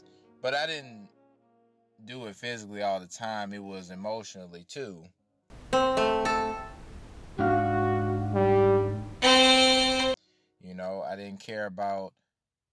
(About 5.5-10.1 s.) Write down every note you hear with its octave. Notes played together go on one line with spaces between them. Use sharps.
C4
A3
A4
G#2 D4 F#4 F5
G3
C4 C5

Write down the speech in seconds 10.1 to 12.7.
You know, I didn't care about